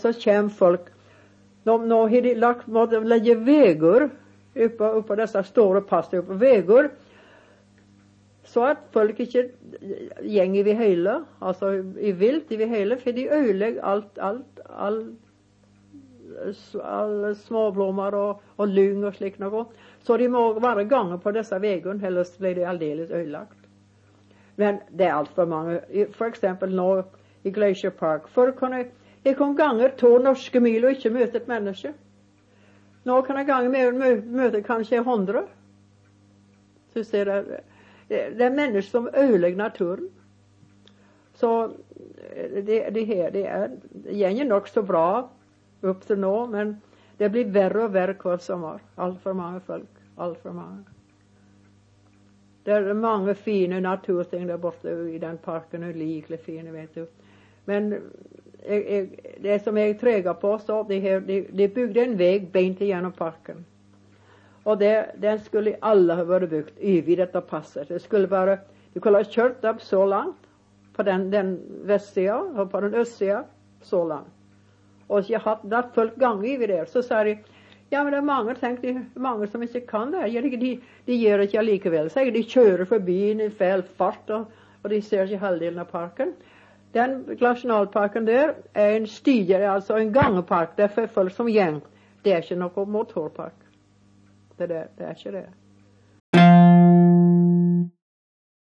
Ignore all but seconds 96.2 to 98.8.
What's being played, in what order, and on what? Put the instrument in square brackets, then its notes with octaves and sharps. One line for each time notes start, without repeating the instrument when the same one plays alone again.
[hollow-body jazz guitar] F3 F4